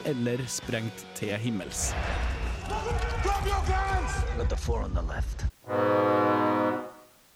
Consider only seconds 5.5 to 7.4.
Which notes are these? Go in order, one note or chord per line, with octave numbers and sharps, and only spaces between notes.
G#2 B2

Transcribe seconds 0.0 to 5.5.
eller sprengt til himmels. Drop your guns! Got the four on the left.